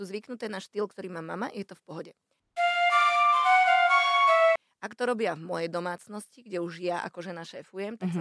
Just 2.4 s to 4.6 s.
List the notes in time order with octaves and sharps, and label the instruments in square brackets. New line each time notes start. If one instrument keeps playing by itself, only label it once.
[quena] F5
D6
C6
F#5
F5
C#6
E5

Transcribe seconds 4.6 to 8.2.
Ak to robia v mojej domácnosti, kde už ja ako žena šéfujem, tak uh-huh.